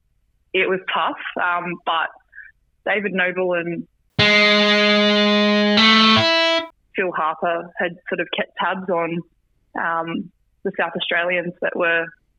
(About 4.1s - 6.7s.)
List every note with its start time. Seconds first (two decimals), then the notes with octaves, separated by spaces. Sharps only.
4.19 G#3
5.77 A3
6.16 E4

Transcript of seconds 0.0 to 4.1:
it was tough. Um, but David Noble and